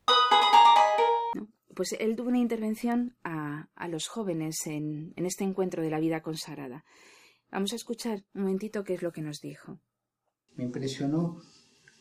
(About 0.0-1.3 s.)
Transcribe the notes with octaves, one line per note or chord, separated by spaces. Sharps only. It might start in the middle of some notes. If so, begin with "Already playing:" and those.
B4 B5 D#6
G#4 B5 D#6
B5 D#6
G#4 A#5 D6
A#5 D6
D#5 G#5 B5
A#4